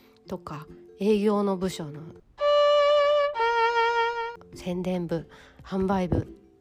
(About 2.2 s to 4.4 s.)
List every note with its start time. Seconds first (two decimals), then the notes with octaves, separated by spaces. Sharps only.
2.40 D5
3.36 A#4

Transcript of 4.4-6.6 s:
宣伝部販売部